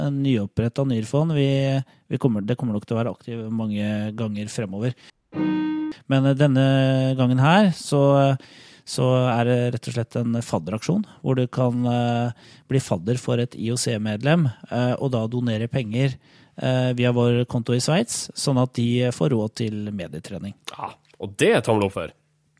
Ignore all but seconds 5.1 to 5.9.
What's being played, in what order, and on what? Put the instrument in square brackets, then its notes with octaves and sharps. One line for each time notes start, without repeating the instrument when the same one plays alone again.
[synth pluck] G#2 D#3 F#3 B3 [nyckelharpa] D#4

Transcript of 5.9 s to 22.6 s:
Men denne gangen her så så er det rett og slett en fadderaksjon, hvor du kan eh, bli fadder for et IOC-medlem, eh, og da donere penger eh, via vår konto i Sveits, sånn at de får råd til medietrening. Ja, Og det er tommel opp for!